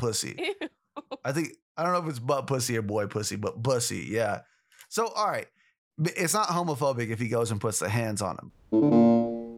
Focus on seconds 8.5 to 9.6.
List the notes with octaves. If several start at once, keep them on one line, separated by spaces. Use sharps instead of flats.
A2
D3
A#2